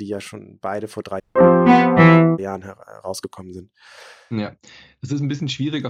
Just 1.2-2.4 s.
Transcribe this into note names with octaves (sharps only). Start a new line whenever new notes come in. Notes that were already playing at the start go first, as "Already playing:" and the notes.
F3 C4 G4 C5
B3
E3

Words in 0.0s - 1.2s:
die ja schon beide vor drei